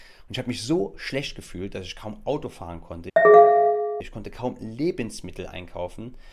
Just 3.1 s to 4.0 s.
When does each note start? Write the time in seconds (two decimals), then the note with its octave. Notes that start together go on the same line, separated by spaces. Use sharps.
3.16 E5
3.25 G#4
3.34 F5